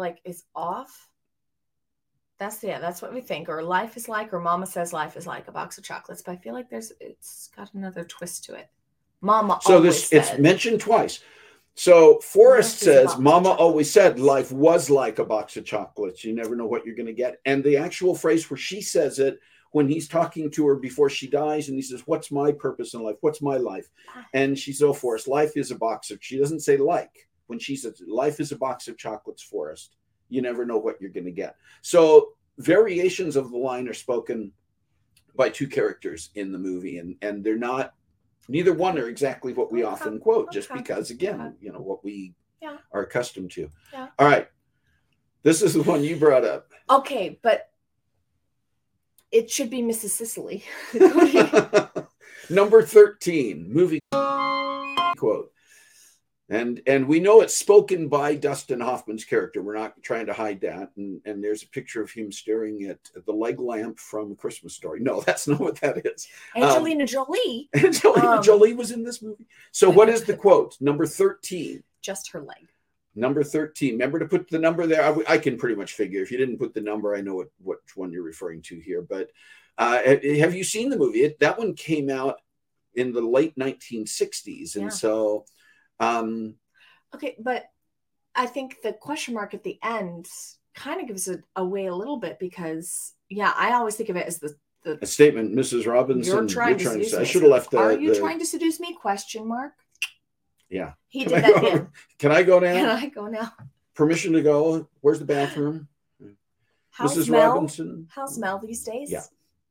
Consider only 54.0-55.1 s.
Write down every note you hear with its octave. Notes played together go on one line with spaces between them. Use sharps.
C#4 D#6
C6
C#6
D#7
F5 C6